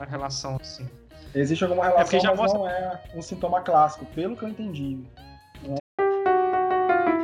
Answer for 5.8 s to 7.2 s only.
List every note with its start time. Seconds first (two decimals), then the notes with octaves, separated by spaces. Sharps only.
5.99 G4
6.26 F#4
6.53 F#4
6.71 F#4
6.89 F4
7.07 E4